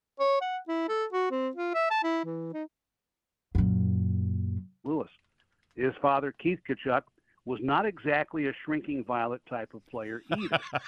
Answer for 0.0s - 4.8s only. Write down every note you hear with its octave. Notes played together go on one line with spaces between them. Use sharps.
C#5
F#5
E4
A4
F#4
C4
F4
E5
A5
E4
E3
D#4
F#2 A#2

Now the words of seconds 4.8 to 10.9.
Louis. His father, Keith Tkachuk, was not exactly a shrinking violet type of player either.